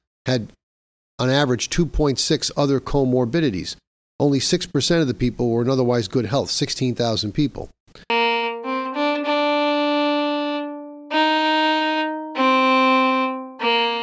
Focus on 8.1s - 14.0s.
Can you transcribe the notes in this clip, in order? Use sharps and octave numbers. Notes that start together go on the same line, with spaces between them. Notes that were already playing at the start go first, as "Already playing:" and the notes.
Already playing: A#3
C4
D4
D4
D#4
C4
A#3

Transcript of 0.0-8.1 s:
had, on average, 2.6 other comorbidities. Only 6% of the people were in otherwise good health, 16,000 people.